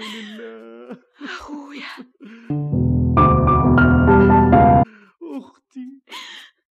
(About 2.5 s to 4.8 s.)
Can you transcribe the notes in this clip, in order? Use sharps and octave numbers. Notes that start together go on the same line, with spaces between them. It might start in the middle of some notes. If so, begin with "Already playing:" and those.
Already playing: D3
E1
D2 D6
D6
E1
F6
G3 A5
A5
C#2 F5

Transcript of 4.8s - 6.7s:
أختي